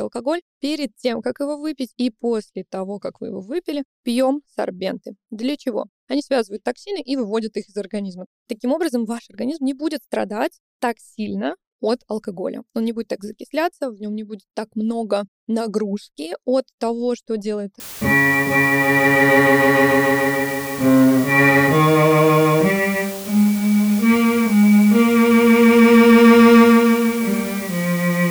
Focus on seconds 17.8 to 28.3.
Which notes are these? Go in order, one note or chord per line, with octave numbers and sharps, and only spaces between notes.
C#3
C#3
C3
C#3
D#3
G3
G#3
G#3
A#3
G#3
A#3
G3
F3